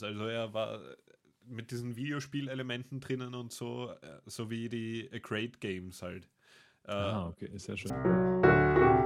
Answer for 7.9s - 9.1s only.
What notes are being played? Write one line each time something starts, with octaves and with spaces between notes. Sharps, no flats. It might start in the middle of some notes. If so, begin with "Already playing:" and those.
Already playing: C2
F#3
D2 F#4
F#4
C3 G4